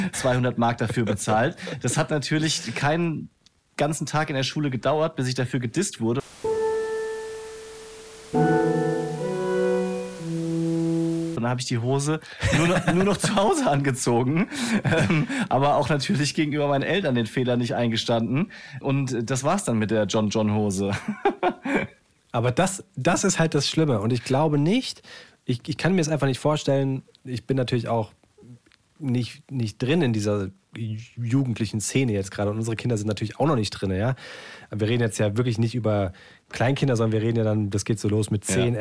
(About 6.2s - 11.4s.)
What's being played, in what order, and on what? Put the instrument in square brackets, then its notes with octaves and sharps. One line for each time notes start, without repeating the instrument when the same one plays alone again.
[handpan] A4
D#3 E3 B3 A4 F#5
[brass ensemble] F#3 B4
[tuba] E3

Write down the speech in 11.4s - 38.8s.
Und dann habe ich die Hose nur noch, nur noch zu Hause angezogen. Ähm, aber auch natürlich gegenüber meinen Eltern den Fehler nicht eingestanden. Und das war's dann mit der John John Hose. Aber das, das ist halt das Schlimme. Und ich glaube nicht, ich, ich kann mir es einfach nicht vorstellen, ich bin natürlich auch nicht, nicht drin in dieser jugendlichen Szene jetzt gerade. Und unsere Kinder sind natürlich auch noch nicht drin, ja. Aber wir reden jetzt ja wirklich nicht über Kleinkinder, sondern wir reden ja dann, das geht so los mit 10, Ja.